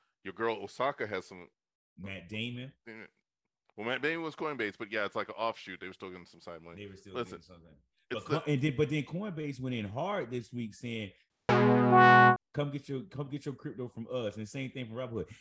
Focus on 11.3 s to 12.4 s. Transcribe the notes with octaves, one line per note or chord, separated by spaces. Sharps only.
B2 G#3
F#4